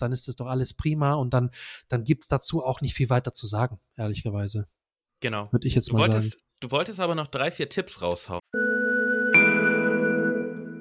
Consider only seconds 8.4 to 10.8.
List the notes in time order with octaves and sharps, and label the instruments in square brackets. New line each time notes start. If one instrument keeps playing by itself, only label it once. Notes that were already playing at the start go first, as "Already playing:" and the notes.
[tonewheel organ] A3 B3 [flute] F#6
[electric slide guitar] E3 G#3 [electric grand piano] D7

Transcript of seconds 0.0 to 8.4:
dann ist das doch alles prima und dann, dann gibt's dazu auch nicht viel weiter zu sagen, ehrlicherweise. Genau. Würde ich jetzt du mal wolltest, sagen. Du wolltest aber noch drei, vier Tipps raushauen.